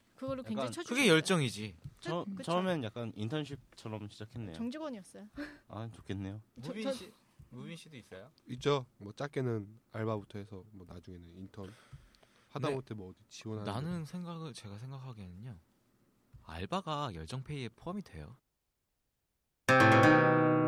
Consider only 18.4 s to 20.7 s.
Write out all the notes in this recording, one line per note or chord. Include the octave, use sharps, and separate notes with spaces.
C3
A2
B2
D#3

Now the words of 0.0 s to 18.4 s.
그거를 굉장히 쳐주셨어요. 그게 열정이지. 처, 그쵸. 처음엔 약간 인턴십처럼 시작했네요. 정직원이었어요. 아 좋겠네요. 무빈 저- 씨, 무빈 씨도 있어요? 있죠. 뭐 작게는 알바부터 해서 뭐 나중에는 인턴 하다못해 뭐 어디 지원하는. 나는 생각을 제가 생각하기에는요. 알바가 열정페이에 포함이 돼요.